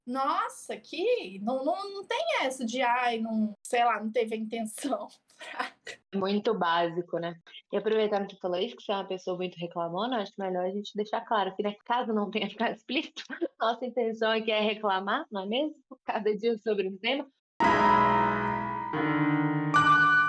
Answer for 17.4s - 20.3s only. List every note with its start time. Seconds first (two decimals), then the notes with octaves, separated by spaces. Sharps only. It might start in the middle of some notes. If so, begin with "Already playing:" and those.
17.60 B1 G#3 E4 A#5 B5
18.93 D3 D#3
19.74 D6 F#6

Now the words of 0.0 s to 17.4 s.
Nossa, que não, não, não tem essa de, ai, não, sei lá, não teve a intenção. Muito básico, né? E aproveitando que falou isso, que você é uma pessoa muito reclamona, acho melhor a gente deixar claro que, né, caso não tenha ficado explícito, nossa intenção aqui é reclamar, não é mesmo? Cada dia sobre um tema.